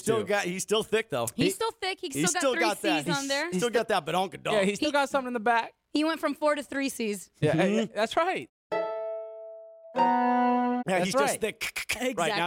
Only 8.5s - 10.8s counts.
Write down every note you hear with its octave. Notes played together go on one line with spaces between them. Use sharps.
A4 E5
B3 C5 A#5